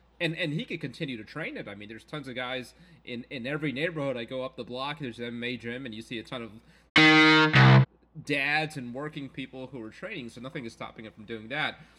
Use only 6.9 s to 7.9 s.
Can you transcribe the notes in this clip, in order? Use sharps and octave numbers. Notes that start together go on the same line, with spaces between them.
D#3
C2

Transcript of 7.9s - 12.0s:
dads and working people who are training so nothing is stopping him from doing that.